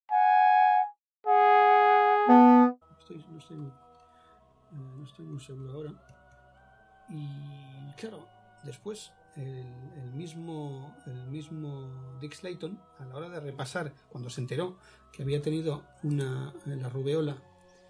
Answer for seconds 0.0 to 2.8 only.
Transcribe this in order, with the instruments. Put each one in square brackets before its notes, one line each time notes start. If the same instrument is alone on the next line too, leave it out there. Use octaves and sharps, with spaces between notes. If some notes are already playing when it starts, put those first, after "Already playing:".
[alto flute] F#5 [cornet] G#5
[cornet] G#4 [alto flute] F#5
[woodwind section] B3 [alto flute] A5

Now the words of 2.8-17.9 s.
estoy, no estoy, eh, no estoy muy seguro ahora, y claro, después el, mismo, el mismo Dick Slayton, a la hora de repasar, cuando se enteró que había tenido una, la rubeola,